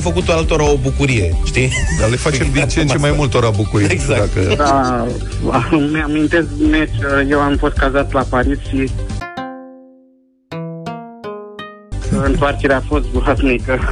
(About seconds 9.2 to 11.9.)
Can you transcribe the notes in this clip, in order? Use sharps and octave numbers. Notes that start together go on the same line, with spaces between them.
F4
C4
E3
A#3
G#3
D#5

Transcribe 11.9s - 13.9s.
întoarcerea a fost groaznică